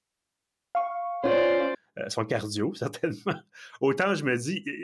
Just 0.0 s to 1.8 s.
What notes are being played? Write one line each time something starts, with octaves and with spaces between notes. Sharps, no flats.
F5 C#6
C#4 F4 C5 D5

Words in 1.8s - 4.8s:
son cardio, certainement. Autant je me dis,